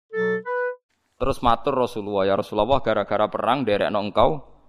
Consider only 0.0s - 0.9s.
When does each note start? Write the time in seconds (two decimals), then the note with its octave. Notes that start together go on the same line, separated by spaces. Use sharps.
0.13 B2 F#3 A4
0.45 B4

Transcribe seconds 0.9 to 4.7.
Terus matur Rasulullah, ya Rasulullah gara-gara perang derek engkau,